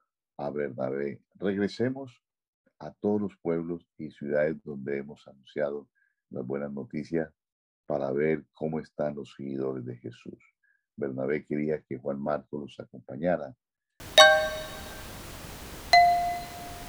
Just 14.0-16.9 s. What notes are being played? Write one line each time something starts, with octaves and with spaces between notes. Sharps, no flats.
D#5 G5 C#6 G6
F5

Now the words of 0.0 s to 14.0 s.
a Bernabé, regresemos a todos los pueblos y ciudades donde hemos anunciado las buenas noticias para ver cómo están los seguidores de Jesús. Bernabé quería que Juan Marcos los acompañara,